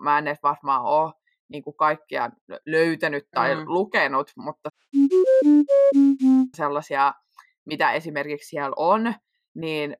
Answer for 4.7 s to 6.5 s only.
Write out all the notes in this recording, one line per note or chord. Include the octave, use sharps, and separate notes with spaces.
C#4
F#4
C5
D4
C#5
C#4
C4